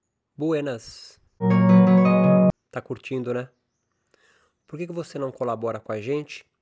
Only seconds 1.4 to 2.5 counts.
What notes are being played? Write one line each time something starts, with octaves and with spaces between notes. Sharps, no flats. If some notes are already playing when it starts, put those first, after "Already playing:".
Already playing: A#2 F#3 A#4
A#3 C#5
F#3 B4
F#3 B4
C#5
G#3 D#5
C#3